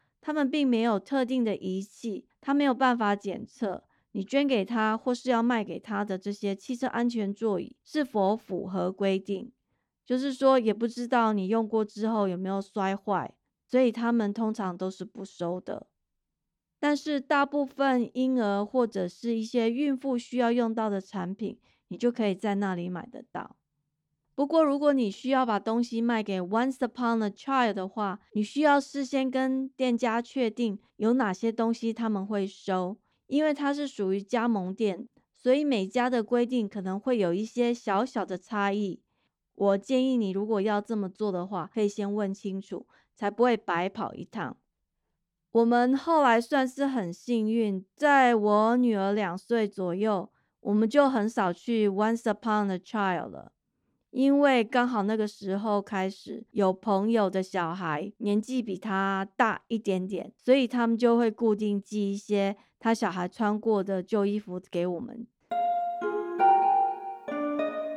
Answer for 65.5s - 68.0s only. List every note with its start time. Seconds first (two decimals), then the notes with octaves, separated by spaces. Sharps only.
65.51 F5
66.01 F4 G#4
66.38 F#4 A#4 G5 A#5
66.62 G#5
67.28 D4 D5
67.59 D#5